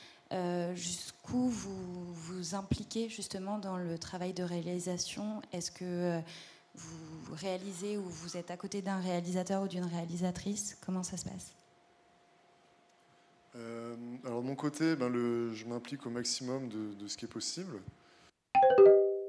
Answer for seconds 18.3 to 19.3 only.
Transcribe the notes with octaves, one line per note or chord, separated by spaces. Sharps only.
G5
C5
B4
G4
D#5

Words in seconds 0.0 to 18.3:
Euh, jusqu'où vous vous impliquez justement dans le travail de réalisation? Est-ce que euh, vous réalisez ou vous êtes à côté d'un réalisateur ou d'une réalisatrice? Comment ça se passe? Alors de mon côté, ben je m'implique au maximum de, de, ce qui est possible.